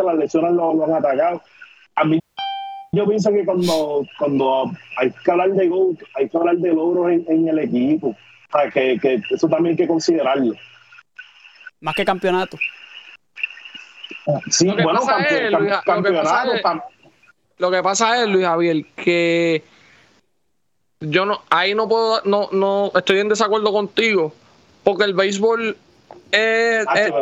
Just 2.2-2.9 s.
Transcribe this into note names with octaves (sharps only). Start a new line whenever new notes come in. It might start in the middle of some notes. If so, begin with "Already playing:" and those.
G5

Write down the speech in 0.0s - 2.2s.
las lesiones lo, han atacado. A mí